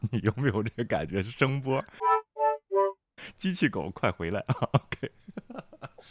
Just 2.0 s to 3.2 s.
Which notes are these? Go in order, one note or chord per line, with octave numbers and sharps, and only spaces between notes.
A4 G5 B5
A4 D5 A5
G4 D5 B5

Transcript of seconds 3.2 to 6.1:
机器狗，快回来啊！OK，